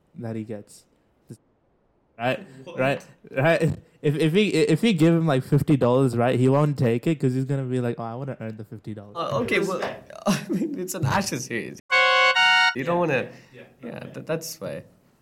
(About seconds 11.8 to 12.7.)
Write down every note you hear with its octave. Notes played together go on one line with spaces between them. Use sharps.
C5 C#5 F#5
F#5 A#5 F6